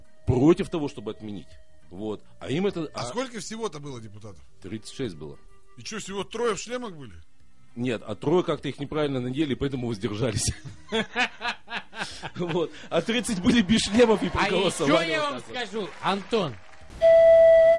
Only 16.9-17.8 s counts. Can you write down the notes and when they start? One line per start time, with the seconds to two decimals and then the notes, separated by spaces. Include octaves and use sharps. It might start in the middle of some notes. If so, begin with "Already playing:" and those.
17.01 E5